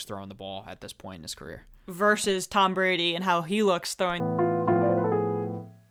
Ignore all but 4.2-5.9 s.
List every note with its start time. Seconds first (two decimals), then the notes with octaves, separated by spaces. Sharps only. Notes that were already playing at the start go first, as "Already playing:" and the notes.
Already playing: A2 E3 B3
4.39 F4
4.67 A2 F3 B3 F4
4.82 D5
4.90 C5
4.97 B4
5.04 A4
5.12 G#4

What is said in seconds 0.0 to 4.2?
throwing the ball at this point in his career. Versus Tom Brady and how he looks throwing